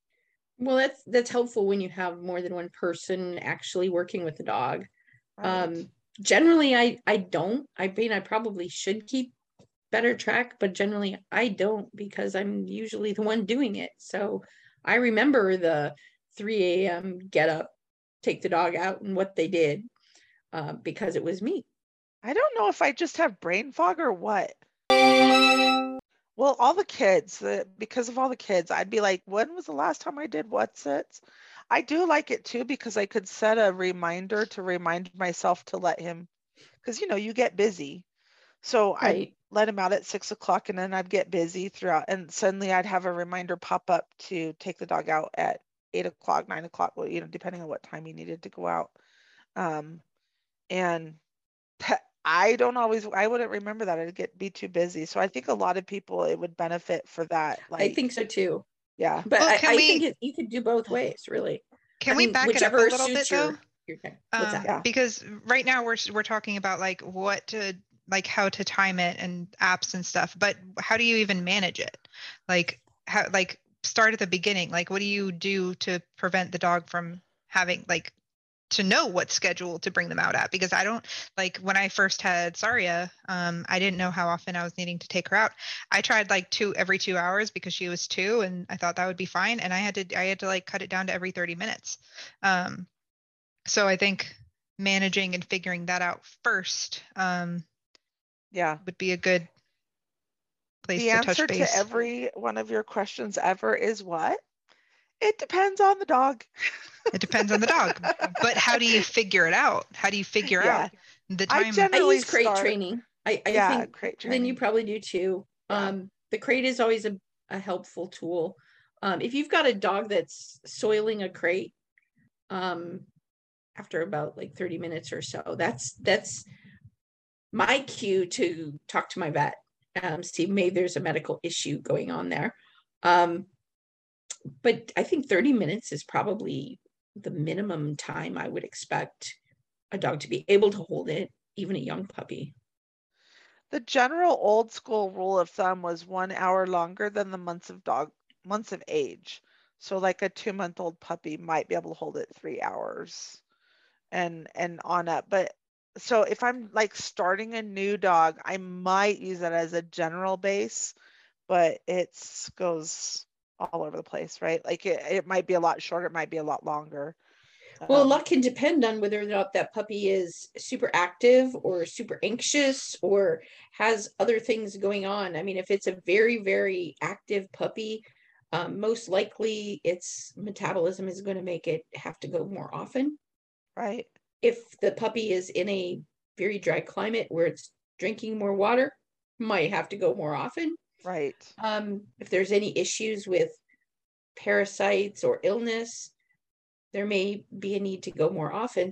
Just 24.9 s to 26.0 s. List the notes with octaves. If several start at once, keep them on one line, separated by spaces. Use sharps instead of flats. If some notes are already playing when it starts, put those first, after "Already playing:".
Already playing: C4 G4 D6
E6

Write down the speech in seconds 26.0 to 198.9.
Well, all the kids, the, because of all the kids, I'd be like, when was the last time I did what's it? I do like it too because I could set a reminder to remind myself to let him, because you know, you get busy. So I let him out at six o'clock and then I'd get busy throughout, and suddenly I'd have a reminder pop up to take the dog out at eight o'clock, nine o'clock, well, you know, depending on what time you needed to go out. Um, and that- I don't always, I wouldn't remember that. I'd get be too busy. So I think a lot of people it would benefit for that. Like, I think so too. yeah, But Well, I, can I we- think it, you could do both ways, really. Can I we mean, back it up a little bit suits your- though? your Um. Yeah. Because right now we're we're talking about like what to like how to time it and apps and stuff, but how do you even manage it? Like how like start at the beginning. Like what do you do to prevent the dog from having like to know what schedule to bring them out at? Because I don't like when I first had Saria, um, I didn't know how often I was needing to take her out. I tried like two every two hours because she was two, and I thought that would be fine. And I had to I had to like cut it down to every thirty minutes. Um, so I think managing and figuring that out first um, yeah. would be a good place the to answer touch base. to every one of your questions ever is what? It depends on the dog. it depends on the dog, but how do you figure it out? How do you figure Yeah. out the I time? gen- I use crate start- training. I, I yeah, think great then you probably do too. Yeah. Um, the crate is always a, a helpful tool. Um, if you've got a dog that's soiling a crate, um, after about like 30 minutes or so, that's that's my cue to talk to my vet. Um, see, maybe there's a medical issue going on there. Um, but I think 30 minutes is probably the minimum time I would expect a dog to be able to hold it, even a young puppy. The general old school rule of thumb was one hour longer than the months of dog months of age. So like a two month old puppy might be able to hold it three hours and and on up. But so if I'm like starting a new dog, I might use that as a general base, but it's goes all over the place, right? Like it, it might be a lot shorter, it might be a lot longer. Well, a Um, lot can depend on whether or not that puppy is super active or super anxious or has other things going on. I mean, if it's a very, very active puppy, um, most likely its metabolism is going to make it have to go more often. right. If the puppy is in a very dry climate where it's drinking more water, might have to go more often. Right. Um, if there's any issues with parasites or illness, there may be a need to go more often.